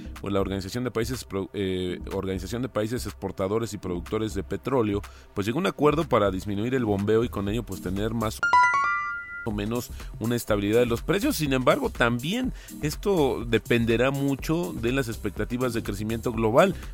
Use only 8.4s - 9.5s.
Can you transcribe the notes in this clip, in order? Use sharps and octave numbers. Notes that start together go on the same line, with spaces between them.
F6
B5
B6
C#6
D6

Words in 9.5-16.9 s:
o menos una estabilidad de los precios. Sin embargo, también esto dependerá mucho de las expectativas de crecimiento global.